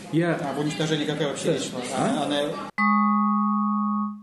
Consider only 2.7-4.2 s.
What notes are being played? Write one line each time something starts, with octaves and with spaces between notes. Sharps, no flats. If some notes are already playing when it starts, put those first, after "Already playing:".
G#3 C#6 D#6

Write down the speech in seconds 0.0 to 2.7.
Я А об уничтожении какая вообще речь шла? А? Она, она